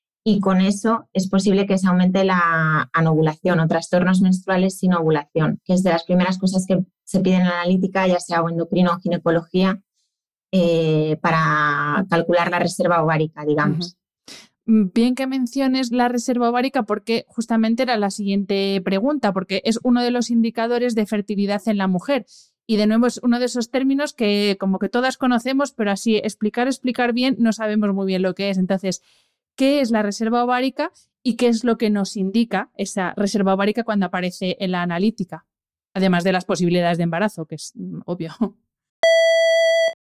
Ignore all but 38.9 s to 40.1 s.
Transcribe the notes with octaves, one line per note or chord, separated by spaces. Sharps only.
E5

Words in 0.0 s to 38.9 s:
y con eso es posible que se aumente la anovulación o trastornos menstruales sin ovulación, que es de las primeras cosas que se piden en la analítica, ya sea o endocrino o ginecología, eh, para calcular la reserva ovárica, digamos. Bien que menciones la reserva ovárica porque justamente era la siguiente pregunta, porque es uno de los indicadores de fertilidad en la mujer. Y de nuevo es uno de esos términos que como que todas conocemos, pero así explicar, explicar bien, no sabemos muy bien lo que es. Entonces, ¿qué es la reserva ovárica y qué es lo que nos indica esa reserva ovárica cuando aparece en la analítica? Además de las posibilidades de embarazo, que es mm, obvio.